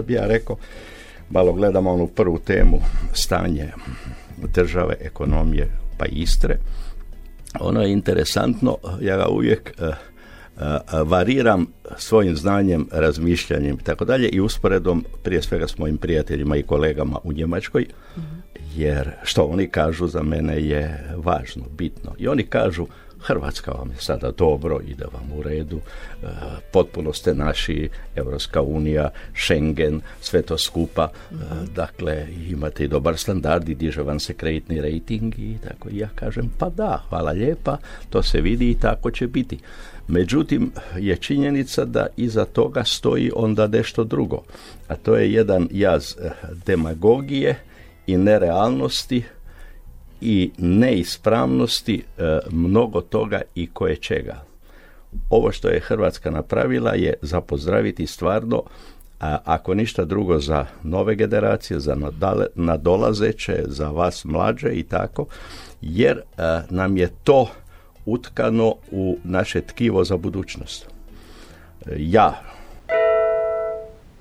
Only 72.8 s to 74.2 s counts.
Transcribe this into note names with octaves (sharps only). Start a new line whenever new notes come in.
A4 B4 E5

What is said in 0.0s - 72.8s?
bi ja rekao, malo gledamo onu prvu temu, stanje države, ekonomije, pa Istre. Ono je interesantno, ja ga uvijek eh, variram svojim znanjem, razmišljanjem i tako dalje i usporedom prije svega s mojim prijateljima i kolegama u Njemačkoj, jer što oni kažu za mene je važno, bitno. I oni kažu Hrvatska vam je sada dobro, ide vam u redu, e, potpuno ste naši, Europska unija, Schengen, sve to skupa, e, dakle imate i dobar standard i diže vam se kreditni rating i tako ja kažem pa da, hvala lijepa, to se vidi i tako će biti. Međutim, je činjenica da iza toga stoji onda nešto drugo, a to je jedan jaz eh, demagogije i nerealnosti i neispravnosti e, mnogo toga i koje čega. Ovo što je Hrvatska napravila je za pozdraviti stvarno, a ako ništa drugo za nove generacije, za nadale, nadolazeće, za vas mlađe i tako, jer e, nam je to utkano u naše tkivo za budućnost. E, Ja,